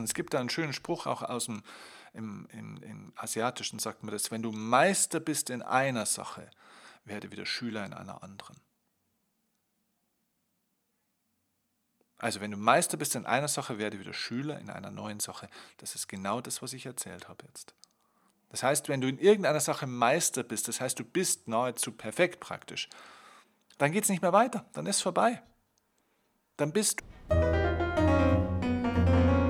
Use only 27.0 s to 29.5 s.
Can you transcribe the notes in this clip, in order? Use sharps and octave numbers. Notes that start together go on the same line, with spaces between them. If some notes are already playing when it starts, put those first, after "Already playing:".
E2 D#5
B4
G4
F4
F4
F2 D#4
C#4
C4
F#2
B3
A#3
F2 A#3
C4
A#3
B3
C#4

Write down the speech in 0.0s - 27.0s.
es gibt da einen schönen Spruch auch aus dem im, im, im Asiatischen, sagt man das, wenn du Meister bist in einer Sache, werde wieder Schüler in einer anderen. Also wenn du Meister bist in einer Sache, werde wieder Schüler in einer neuen Sache. Das ist genau das, was ich erzählt habe jetzt. Das heißt, wenn du in irgendeiner Sache Meister bist, das heißt, du bist nahezu perfekt praktisch, dann geht es nicht mehr weiter, dann ist vorbei. Dann bist